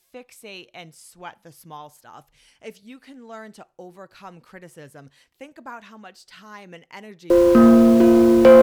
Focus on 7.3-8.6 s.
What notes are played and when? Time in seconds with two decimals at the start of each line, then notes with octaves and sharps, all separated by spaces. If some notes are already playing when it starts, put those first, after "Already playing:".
Already playing: F4 C5
7.55 A#3
8.00 F4
8.45 A#3 C5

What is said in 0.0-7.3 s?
fixate and sweat the small stuff. If you can learn to overcome criticism, think about how much time and energy